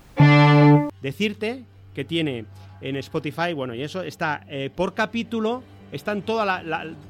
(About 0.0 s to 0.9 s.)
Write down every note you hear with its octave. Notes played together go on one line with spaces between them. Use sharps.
D3 D4